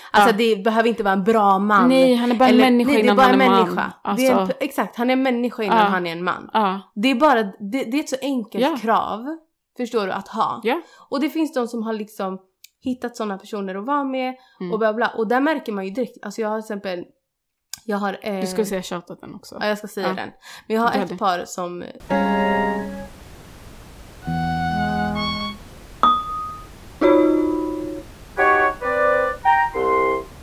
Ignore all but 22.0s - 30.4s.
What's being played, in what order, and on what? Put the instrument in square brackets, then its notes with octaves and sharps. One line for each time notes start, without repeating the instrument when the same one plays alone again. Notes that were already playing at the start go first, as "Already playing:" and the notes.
[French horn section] C3 G#3 [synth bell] G3 G#6 [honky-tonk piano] C#4 [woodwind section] F5 A#5
[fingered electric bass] E2 [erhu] F#5
[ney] G#3
[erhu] C#6
[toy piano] D#6
[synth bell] D#4 F4 F#4 C#5 B5
[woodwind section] D#4 F#4 G4 B4 C#5
C4 B4 D5
G5 A#5
C2 C6